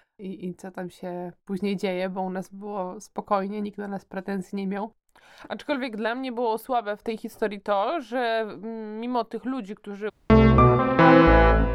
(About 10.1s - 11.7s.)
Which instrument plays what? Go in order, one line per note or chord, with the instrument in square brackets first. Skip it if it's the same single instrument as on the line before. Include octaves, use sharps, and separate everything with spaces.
[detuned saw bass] C2 [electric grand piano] A3
[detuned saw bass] B2 [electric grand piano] D6
[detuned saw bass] C4
[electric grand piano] E3 B4
[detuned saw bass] A1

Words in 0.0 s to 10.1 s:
I, I co tam się później dzieje, bo u nas było spokojnie, nikt do nas pretensji nie miał. Aczkolwiek dla mnie było słabe w tej historii to, że mm, mimo tych ludzi, którzy